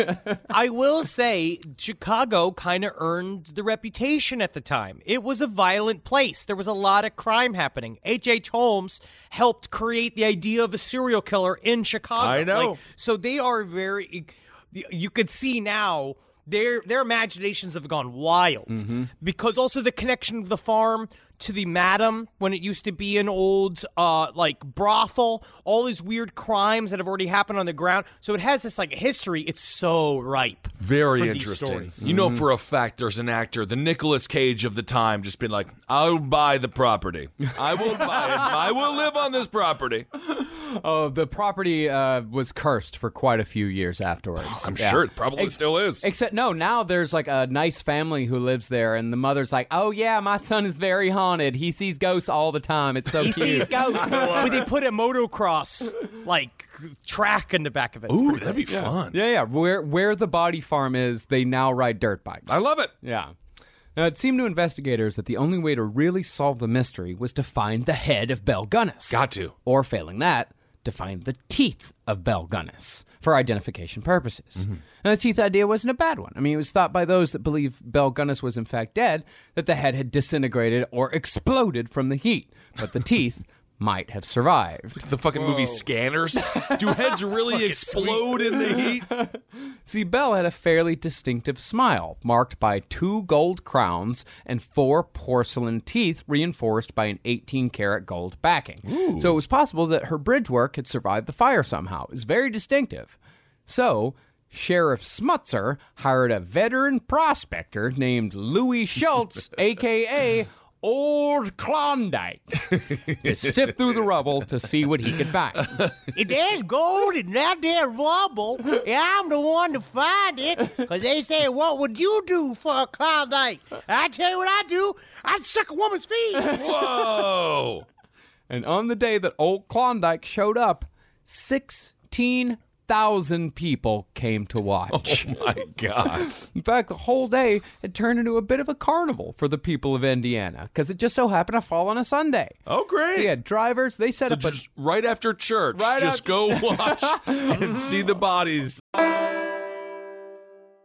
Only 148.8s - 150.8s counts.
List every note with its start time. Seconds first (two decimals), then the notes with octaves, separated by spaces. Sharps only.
148.94 G3 E4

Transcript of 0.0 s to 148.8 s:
I will say, Chicago kind of earned the reputation at the time. It was a violent place. There was a lot of crime happening. H. H. Holmes helped create the idea of a serial killer in Chicago. I know. Like, so they are very. You could see now. Their their imaginations have gone wild Mm-hmm. because also the connection of the farm to the madam when it used to be an old uh like brothel all these weird crimes that have already happened on the ground so it has this like history it's so ripe Very for these interesting. You know, for a fact, there's an actor, the Nicolas Cage of the time, just been like, I'll buy the property. I will buy it. I will live on this property. Oh, the property uh, was cursed for quite a few years afterwards. I'm sure it probably Ex- still is. Except no, now there's like a nice family who lives there, and the mother's like, "Oh yeah, my son is very haunted. He sees ghosts all the time. It's so he cute." sees ghosts but they put a motocross like track in the back of it It's Ooh, pretty that'd be great. fun. Yeah, yeah. Where where the body farm is, they now ride dirt bikes. I love it. Yeah. Now, it seemed to investigators that the only way to really solve the mystery was to find the head of Belle Gunness. Got to. Or, failing that, to find the teeth of Belle Gunness for identification purposes. Mm-hmm. And the teeth idea wasn't a bad one. I mean, it was thought by those that believe Gunness was in fact dead that the head had disintegrated or exploded from the heat, but the teeth might have survived. The fucking movie Scanners. Do heads really explode in the heat? See, Belle had a fairly distinctive smile, marked by two gold crowns and four porcelain teeth reinforced by an 18 karat gold backing. So it was possible that her bridge work had survived the fire somehow. It was very distinctive. So, Sheriff Smutzer hired a veteran prospector named Louis Schultz, aka Old Klondike, to sift through the rubble to see what he could find. If there's gold in that there rubble, I'm the one to find it. Because they say, what would you do for a Klondike? I tell you what I do. I'd suck a woman's feet. Whoa. And on the day that old Klondike showed up, 16,000 people came to watch. Oh my God. In fact, the whole day had turned into a bit of a carnival for the people of Indiana because it just so happened to fall on a Sunday. Oh, great. They had drivers, they set So up a. just right after church, Right just after- go watch and see the bodies.